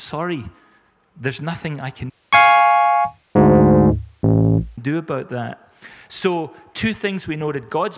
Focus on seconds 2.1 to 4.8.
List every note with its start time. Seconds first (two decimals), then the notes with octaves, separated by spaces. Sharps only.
2.33 F5 G#5 C#6
3.35 D2 G#2
4.23 A1